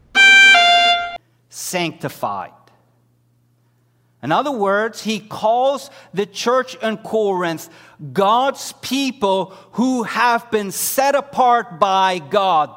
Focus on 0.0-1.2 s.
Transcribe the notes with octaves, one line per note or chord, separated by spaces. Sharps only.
G5
F5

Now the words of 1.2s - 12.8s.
sanctified. In other words, he calls the church in Corinth God's people who have been set apart by God.